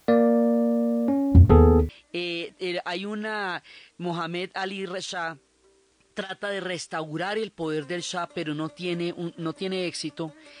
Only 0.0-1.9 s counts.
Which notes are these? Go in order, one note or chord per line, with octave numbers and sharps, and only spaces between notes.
A#3 D5
C#4
F2 A3
D#2 B3 G#4 A4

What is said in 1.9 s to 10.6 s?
eh, hay una, Mohamed Ali Shah trata de restaurar el poder del Shah, pero no tiene, un- no tiene éxito.